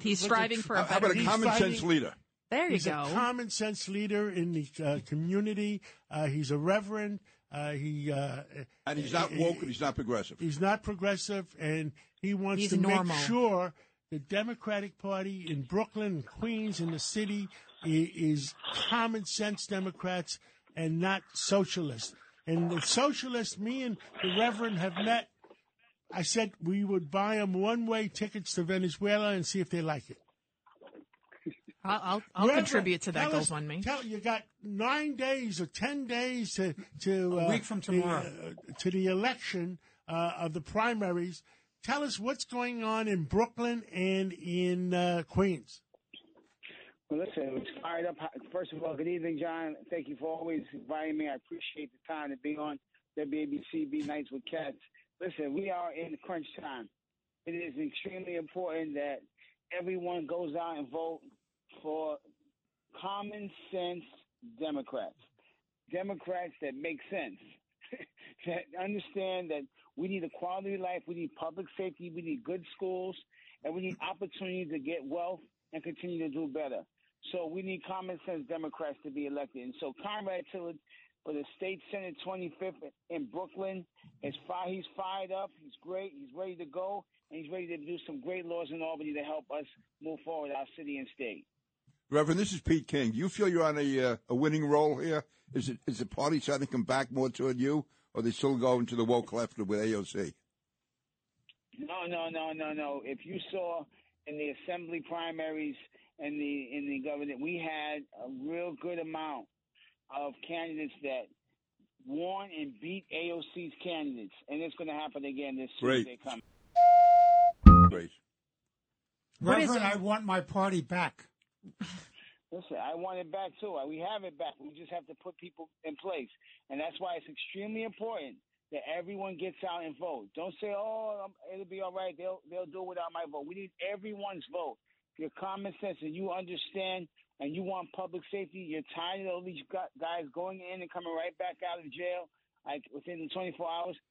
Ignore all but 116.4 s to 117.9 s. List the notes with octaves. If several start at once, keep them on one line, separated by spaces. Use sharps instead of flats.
F5
F2 D#6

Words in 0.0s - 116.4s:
He's striving for a How about a common sense leader? There you He's go. a common sense leader in the uh, community. Uh, he's a reverend. Uh, he uh, And he's not woke and he's not progressive. he's not progressive, and he wants He's to normal. make sure the Democratic Party in Brooklyn, Queens, in the city is common sense Democrats and not socialists. And the socialists, me and the Reverend have met. I said we would buy them one-way tickets to Venezuela and see if they like it. I'll, I'll, I'll contribute to that tell us- GoFundMe. Tell, you got nine days or ten days to to A uh, week from the, tomorrow. uh, to the election uh, of the primaries. Tell us what's going on in Brooklyn and in uh, Queens. Well, listen, it's fired up. First of all, good evening, John. Thank you for always inviting me. I appreciate the time to be on WABC B Nights with Cats. Listen, we are in crunch time. It is extremely important that everyone goes out and vote for common sense Democrats. Democrats that make sense, that understand that we need a quality of life, we need public safety, we need good schools, and we need opportunity to get wealth and continue to do better. So we need common sense Democrats to be elected. And so Conrad Tillard for the state senate 25th in Brooklyn is fi- he's fired up. He's great. He's ready to go, and he's ready to do some great laws in Albany to help us move forward our city and state. Reverend, this is Pete King. Do you feel you're on a uh, a winning roll here? Is it is the party starting to come back more toward you, or they still going to the woke left with AOC? No, no, no, no, no. If you saw in the assembly primaries and the in the government, we had a real good amount of candidates that won and beat AOC's candidates, and it's going to happen again this Great, Tuesday coming.